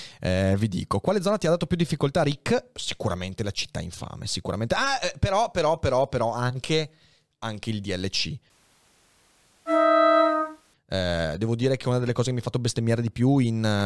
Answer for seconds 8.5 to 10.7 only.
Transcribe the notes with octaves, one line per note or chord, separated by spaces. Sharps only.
D#4 E5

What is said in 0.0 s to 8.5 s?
eh, vi, dico. Quale zona ti ha dato più difficoltà, Rick? Sicuramente la città infame. Sicuramente. Ah, eh, però, però, però, però, anche, anche il DLC.